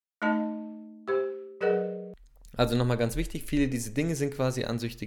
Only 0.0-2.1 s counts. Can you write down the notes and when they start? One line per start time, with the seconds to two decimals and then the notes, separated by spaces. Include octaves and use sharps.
0.22 A3 D#4 D#5 A5
1.08 G4 C5
1.61 F#3 G#4 A#4 B4 D#5 F#5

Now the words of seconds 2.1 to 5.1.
also nochmal ganz wichtig, viele dieser Dinge sind quasi an Süchte